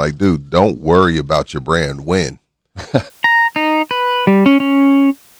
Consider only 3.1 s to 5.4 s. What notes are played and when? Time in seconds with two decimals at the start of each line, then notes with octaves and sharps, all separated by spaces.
3.24 A#5
3.56 D#4
3.91 B4
4.27 G3
4.46 C#4
4.60 C#4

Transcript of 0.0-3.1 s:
Like, dude, don't worry about your brand. Win,